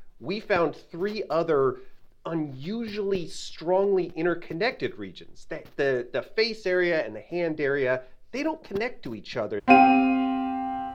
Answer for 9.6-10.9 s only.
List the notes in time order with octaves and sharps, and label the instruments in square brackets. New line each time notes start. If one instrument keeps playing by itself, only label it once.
[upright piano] C4 G4 F5 D#7